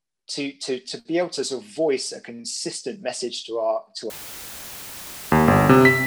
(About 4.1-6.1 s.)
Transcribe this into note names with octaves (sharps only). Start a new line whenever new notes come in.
D#2
G1
C3
B6